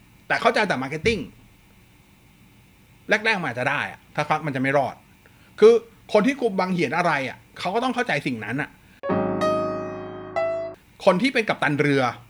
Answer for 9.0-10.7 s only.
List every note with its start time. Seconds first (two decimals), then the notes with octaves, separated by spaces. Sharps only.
9.03 C#5
9.09 G#1 G#2 F#3 C#4 D#5
9.41 D#5
10.36 E5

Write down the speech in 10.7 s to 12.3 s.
คนที่เป็นกัปตันเรือ